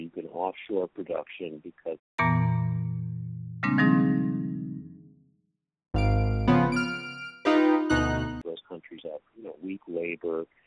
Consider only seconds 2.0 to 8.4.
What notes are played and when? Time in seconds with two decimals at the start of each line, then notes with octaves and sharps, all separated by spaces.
2.18 F2 A#2 E3 B3 A#5 A#6
3.63 C#3 G3 G#3 A#3 C4 D4
3.78 D#3 F3 G3 C4 D#4 G#4
5.94 G#1 F5 D7
6.48 C#3 F3 B3
6.72 F6 D7
7.45 D#4 F4 G4 B4
7.90 D2 B2 D#4 F#6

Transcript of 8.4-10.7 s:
those countries have, you know, weak labor